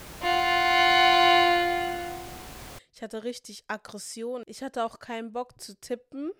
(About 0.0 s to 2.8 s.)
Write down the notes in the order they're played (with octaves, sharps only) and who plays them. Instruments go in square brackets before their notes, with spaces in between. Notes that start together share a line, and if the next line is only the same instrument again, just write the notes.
[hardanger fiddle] F4 F#5